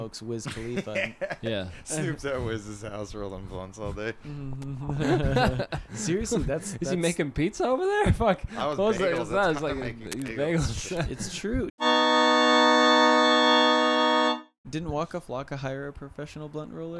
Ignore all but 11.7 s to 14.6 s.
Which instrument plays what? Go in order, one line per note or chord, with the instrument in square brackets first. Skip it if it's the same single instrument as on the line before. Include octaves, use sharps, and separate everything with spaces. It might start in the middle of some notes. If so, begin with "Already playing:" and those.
[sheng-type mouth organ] B3 D#4 A5 A#5 C#6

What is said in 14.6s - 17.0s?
Didn't Waka Flocka hire a professional blunt roller?